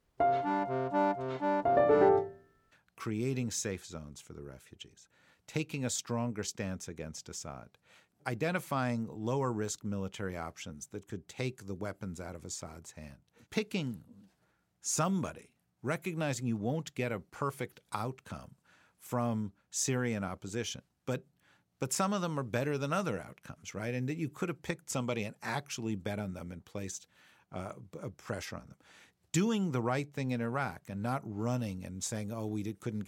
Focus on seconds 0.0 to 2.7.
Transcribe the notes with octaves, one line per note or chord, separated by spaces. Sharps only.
C3 F5
G3 D4
C3
G3 D4
C3
G3 D4
C3 F5
D5
G3 D4 A4
G4